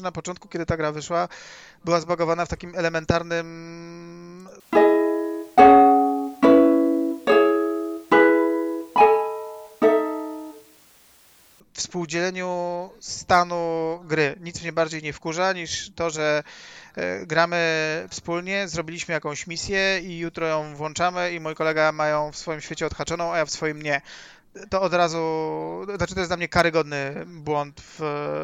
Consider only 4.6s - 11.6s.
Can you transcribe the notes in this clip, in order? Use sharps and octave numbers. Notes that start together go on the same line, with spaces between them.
E4 G#4 D#5
C#4 G#4 C#5 F#5
C#4 E4 B4
E4 G#4 C#5
E4 G#4 B4
A4 D#5 G#5 B5
D#4 A4 E5